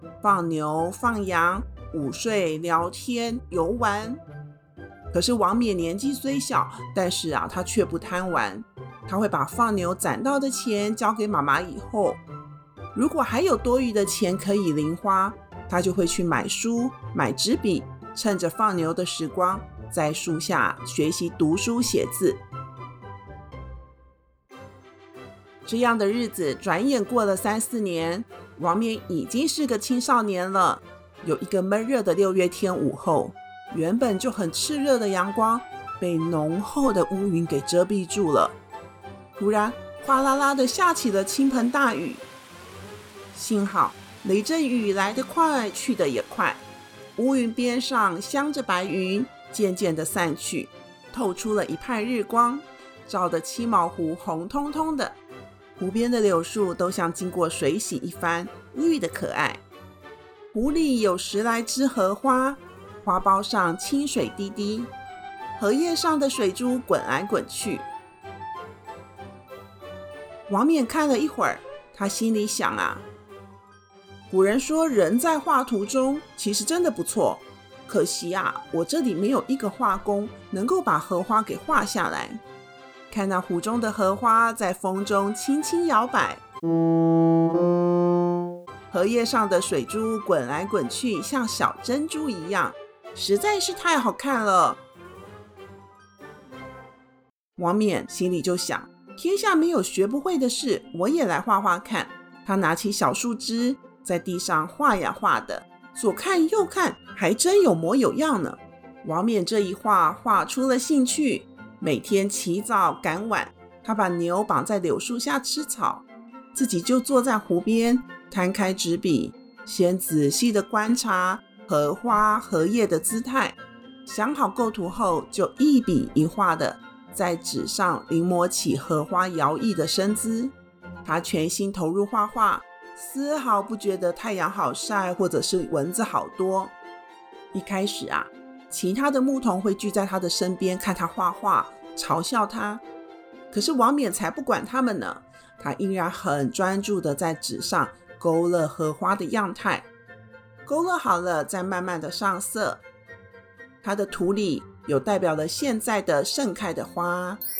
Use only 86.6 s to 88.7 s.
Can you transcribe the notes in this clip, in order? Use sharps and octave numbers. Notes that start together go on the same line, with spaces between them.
E3
E3
F3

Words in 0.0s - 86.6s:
放牛放羊，午睡聊天游玩。可是王冕年纪虽小，但是啊，他却不贪玩。他会把放牛攒到的钱交给妈妈以后，如果还有多余的钱可以零花，他就会去买书、买纸笔，趁着放牛的时光，在树下学习读书写字。这样的日子转眼过了三四年，王冕已经是个青少年了。有一个闷热的六月天午后。原本就很炽热的阳光被浓厚的乌云给遮蔽住了。突然，哗啦啦的下起了倾盆大雨。幸好雷阵雨来得快，去得也快。乌云边上镶着白云，渐渐的散去，透出了一派日光，照得七毛湖红彤彤的。湖边的柳树都像经过水洗一番，绿得可爱。湖里有十来枝荷花。花苞上清水滴滴，荷叶上的水珠滚来滚去。王冕看了一会儿，他心里想啊，古人说人在画图中，其实真的不错。可惜啊，我这里没有一个画工能够把荷花给画下来。看那湖中的荷花在风中轻轻摇摆，